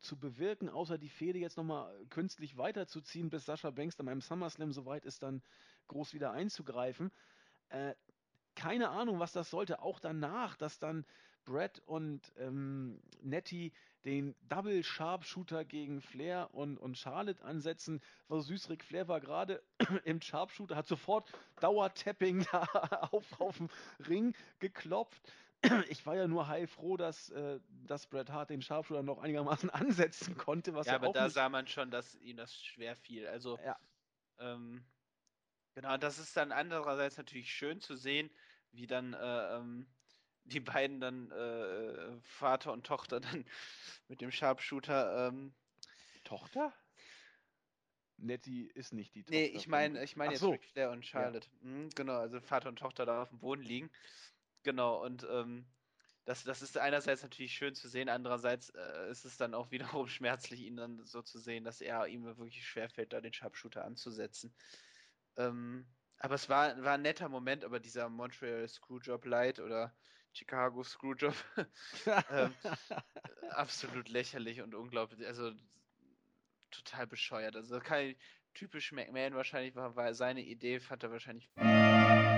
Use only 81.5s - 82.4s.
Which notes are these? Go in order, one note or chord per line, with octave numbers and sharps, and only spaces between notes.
A2 C#4 D5 D#5 F5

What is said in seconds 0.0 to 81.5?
zu bewirken, außer die Fehde jetzt nochmal künstlich weiterzuziehen, bis Sascha Banks dann beim SummerSlam soweit ist, dann groß wieder einzugreifen. Äh, keine Ahnung, was das sollte. Auch danach, dass dann Brett und ähm, Nettie den Double Sharpshooter gegen Flair und, und Charlotte ansetzen. War so süß, Ric Flair war gerade im Sharpshooter, hat sofort Dauertapping da auf, auf dem Ring geklopft. Ich war ja nur heilfroh, dass, äh, dass Bret Hart den Sharpshooter noch einigermaßen ansetzen konnte. Was ja, ja aber auch da sah man schon, dass ihm das schwer fiel. Also, ja, ähm, genau, das ist dann andererseits natürlich schön zu sehen, wie dann äh, ähm, die beiden dann, äh, Vater und Tochter, dann mit dem Sharpshooter. Ähm, Tochter? Nettie ist nicht die Tochter. nee, ich meine ich mein Ach jetzt so. Ric Flair und Charlotte. Mhm, genau, also Vater und Tochter da auf dem Boden liegen. Genau, und ähm, das, das ist einerseits natürlich schön zu sehen, andererseits äh, ist es dann auch wiederum schmerzlich, ihn dann so zu sehen, dass er ihm wirklich schwerfällt, da den Sharpshooter anzusetzen. Ähm, aber es war, war ein netter Moment, aber dieser Montreal Screwjob Light oder Chicago Screwjob, ähm, absolut lächerlich und unglaublich, also total bescheuert. Also kein typisch McMahon wahrscheinlich war, war seine Idee, fand er wahrscheinlich